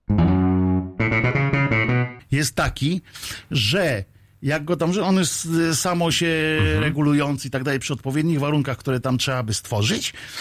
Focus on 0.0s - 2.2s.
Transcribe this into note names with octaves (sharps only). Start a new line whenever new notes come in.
G#2
E2
F#2
A2
A2
B2
C#3
C#3
A2
B2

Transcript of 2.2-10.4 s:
jest taki, że jak go tam, że on jest y, samo się Mhm. regulujący i tak dalej przy odpowiednich warunkach, które tam trzeba by stworzyć,